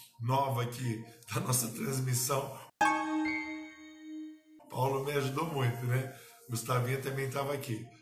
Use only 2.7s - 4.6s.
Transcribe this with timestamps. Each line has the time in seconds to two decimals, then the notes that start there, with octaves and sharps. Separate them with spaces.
2.81 D#4 G#5 A5 C#6 G6
3.25 C7 C#7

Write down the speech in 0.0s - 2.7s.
nova aqui, da nossa transmissão.